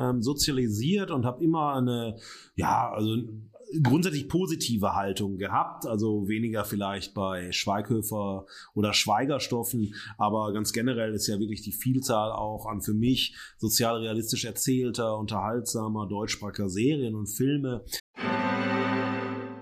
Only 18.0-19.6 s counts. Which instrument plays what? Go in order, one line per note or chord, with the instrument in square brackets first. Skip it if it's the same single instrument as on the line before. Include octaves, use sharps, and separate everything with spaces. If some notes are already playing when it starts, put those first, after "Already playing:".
[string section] A2 G3 B3 C4 A5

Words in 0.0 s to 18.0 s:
ähm, sozialisiert und habe immer eine, ja, also grundsätzlich positive Haltung gehabt, also weniger vielleicht bei Schweighöfer oder Schweigerstoffen, aber ganz generell ist ja wirklich die Vielzahl auch an für mich sozialrealistisch erzählter, unterhaltsamer deutschsprachiger Serien und Filme